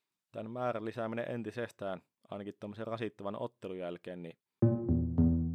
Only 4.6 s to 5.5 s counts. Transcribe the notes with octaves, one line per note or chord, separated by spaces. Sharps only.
A#2
E2
E2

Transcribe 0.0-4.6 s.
tämän määrän lisääminen entisestään, ainakin tämmöisen rasittavan ottelun jälkeen, niin